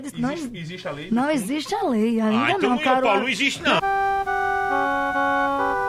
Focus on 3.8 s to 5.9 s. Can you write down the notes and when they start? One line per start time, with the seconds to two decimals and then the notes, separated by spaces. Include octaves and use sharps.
3.82 G4 G5
4.26 G4 F#5
4.70 C#4
5.14 C#4
5.58 G4 B4